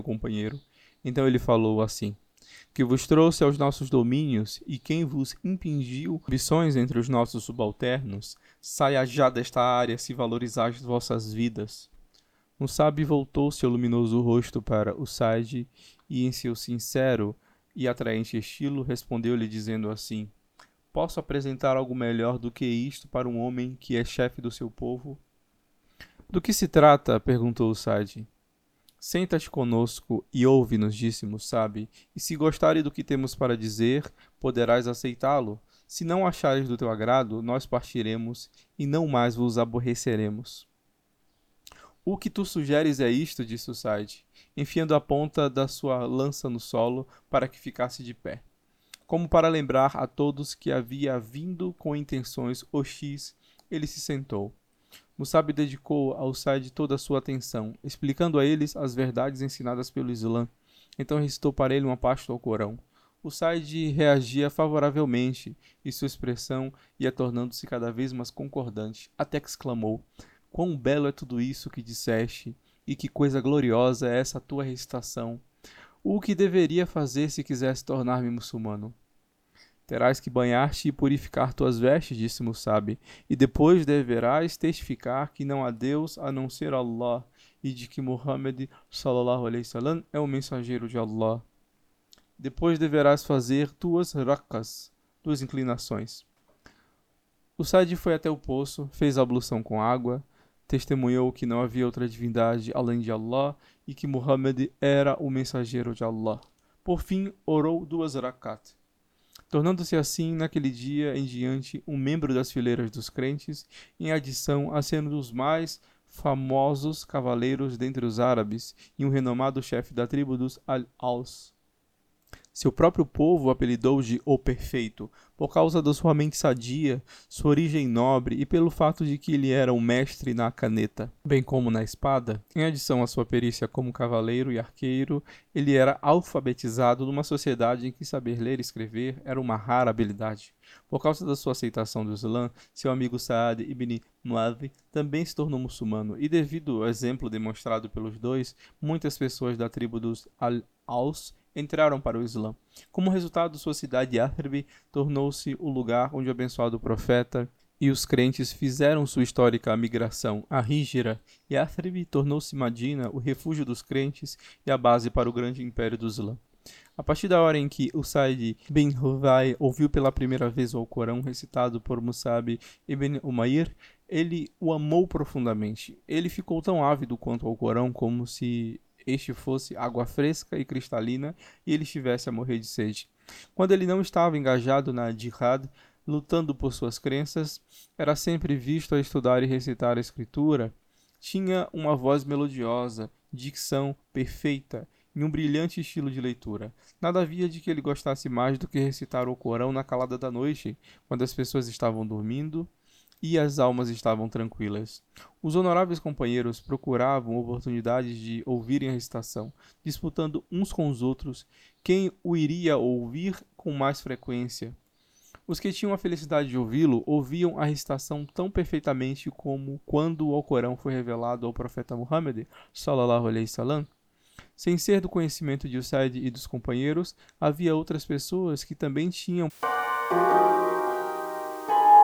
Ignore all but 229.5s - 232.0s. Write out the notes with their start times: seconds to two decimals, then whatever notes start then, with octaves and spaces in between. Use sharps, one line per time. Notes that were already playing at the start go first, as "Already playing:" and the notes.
229.62 A#4 C5 D5 F#5
230.10 F3 G#3 F#4 G4
230.29 D#4 A#4
230.87 G5
231.68 A4 G#5 B5 C6